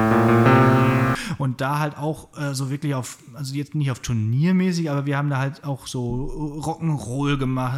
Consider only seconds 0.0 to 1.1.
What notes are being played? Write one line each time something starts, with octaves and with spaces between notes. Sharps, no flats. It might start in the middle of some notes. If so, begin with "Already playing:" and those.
Already playing: A2
A#2
A#2
C3